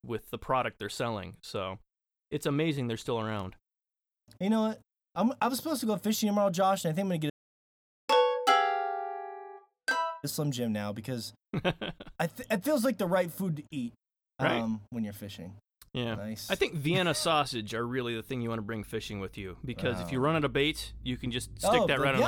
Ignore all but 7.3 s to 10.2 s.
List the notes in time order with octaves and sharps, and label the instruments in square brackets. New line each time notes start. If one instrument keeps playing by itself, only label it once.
[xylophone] B4 A5 [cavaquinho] C#5
[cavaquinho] G4 G#4 F5 [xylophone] E6 F#7
[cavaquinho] E5 B5 [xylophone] G6